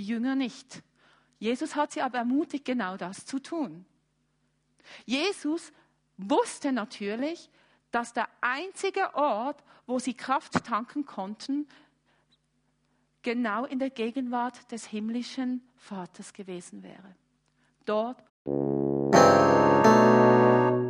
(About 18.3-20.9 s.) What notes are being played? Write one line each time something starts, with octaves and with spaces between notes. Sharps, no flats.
C#2
G2 E3 C4 D4 D#4 C#5
B2 A3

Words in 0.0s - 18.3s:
Jünger nicht. Jesus hat sie aber ermutigt, genau das zu tun. Jesus wusste natürlich, dass der einzige Ort, wo sie Kraft tanken konnten, genau in der Gegenwart des himmlischen Vaters gewesen wäre. Dort,